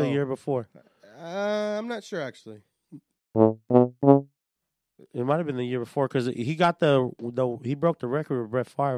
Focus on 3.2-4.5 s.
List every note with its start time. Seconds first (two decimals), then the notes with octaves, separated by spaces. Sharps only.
3.36 A2
3.71 B2
4.03 C#3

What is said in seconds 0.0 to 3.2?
the year before? Uh, I'm not sure actually.